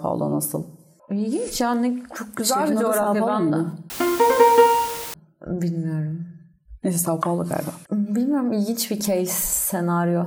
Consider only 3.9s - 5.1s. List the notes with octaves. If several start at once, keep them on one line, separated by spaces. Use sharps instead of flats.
F4
A#4
C5
A#4
A#4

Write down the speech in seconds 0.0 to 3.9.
Paulo nasıl. İlginç yani çok güzel Şehrin bir coğrafya ben de.